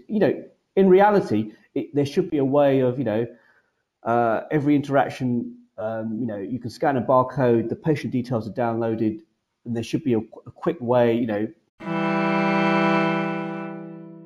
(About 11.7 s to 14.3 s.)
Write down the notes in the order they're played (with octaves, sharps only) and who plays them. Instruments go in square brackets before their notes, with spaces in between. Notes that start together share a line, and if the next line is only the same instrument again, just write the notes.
[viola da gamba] E3 G3